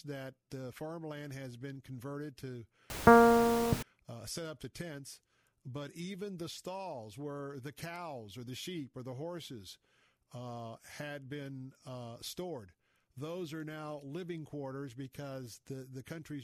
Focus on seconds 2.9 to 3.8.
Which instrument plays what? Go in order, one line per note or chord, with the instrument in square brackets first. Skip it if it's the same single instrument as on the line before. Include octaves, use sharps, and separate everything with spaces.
[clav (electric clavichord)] A#3